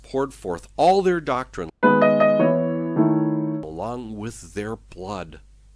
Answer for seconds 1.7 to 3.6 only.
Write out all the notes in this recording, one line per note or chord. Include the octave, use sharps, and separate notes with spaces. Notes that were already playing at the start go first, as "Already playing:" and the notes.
D#3 G#3 B3 B4
D#5
D#5
E3 B3 E4 C#5
D#3 A3 E4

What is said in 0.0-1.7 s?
poured forth all their doctrine